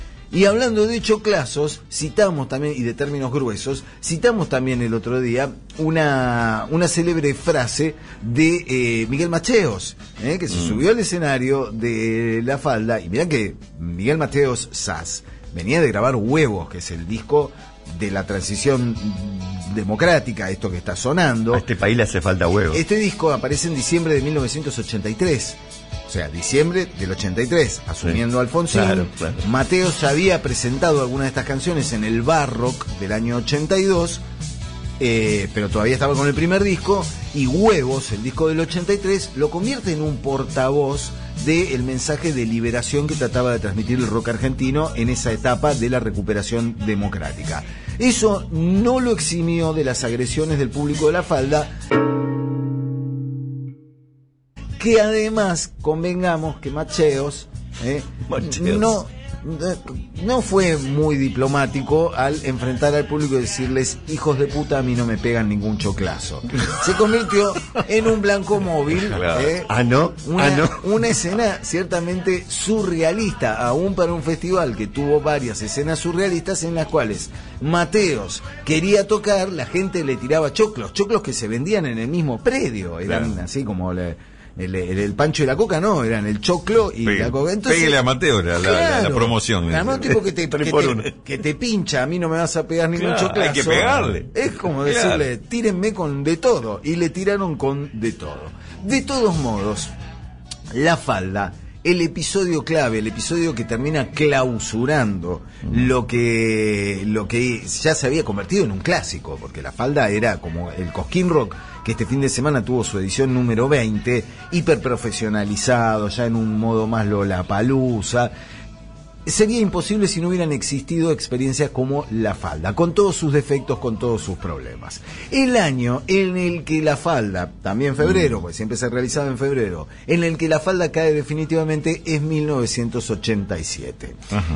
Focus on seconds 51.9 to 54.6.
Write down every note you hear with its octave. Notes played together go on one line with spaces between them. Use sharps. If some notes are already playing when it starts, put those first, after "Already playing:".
C3 F3 C#4 D#4 A4 A#4